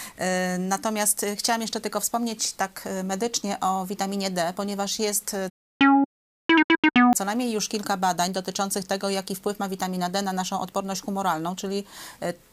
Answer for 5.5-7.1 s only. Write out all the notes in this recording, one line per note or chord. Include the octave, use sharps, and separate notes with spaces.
C#4
E4
D#4
E4
D#4
B3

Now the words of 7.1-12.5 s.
co najmniej już kilka badań dotyczących tego, jaki wpływ ma witamina D na naszą odporność humoralną, czyli y,